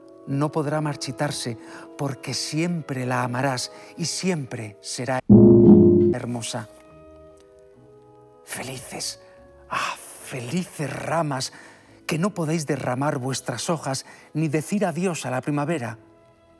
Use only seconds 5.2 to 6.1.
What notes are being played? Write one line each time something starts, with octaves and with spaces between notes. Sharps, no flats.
C2 A#2 G#3
G2 F3 G#3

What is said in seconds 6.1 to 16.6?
hermosa. Felices, ah, felices ramas, que no podéis derramar vuestras hojas ni decir adiós a la primavera.